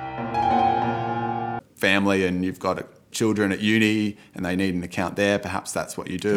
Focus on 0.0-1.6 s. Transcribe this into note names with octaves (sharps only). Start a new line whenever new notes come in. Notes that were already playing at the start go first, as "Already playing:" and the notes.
Already playing: C2 G5
A#2
G#5
G5
A#2 F#5
G5
A#2